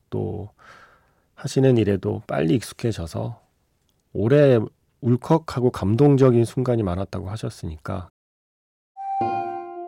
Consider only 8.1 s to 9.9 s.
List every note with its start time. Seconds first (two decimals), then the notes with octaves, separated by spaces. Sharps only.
8.98 G5
9.21 F4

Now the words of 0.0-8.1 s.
또 하시는 일에도 빨리 익숙해져서 올해 울컥하고 감동적인 순간이 많았다고 하셨으니까